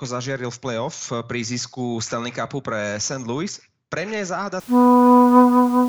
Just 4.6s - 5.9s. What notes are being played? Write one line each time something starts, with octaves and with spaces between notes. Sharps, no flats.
B3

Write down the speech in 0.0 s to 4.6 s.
zažiaril v playoff eh, pri zisku Stanley Cupu pre St. Louis. Pre mňa je záhada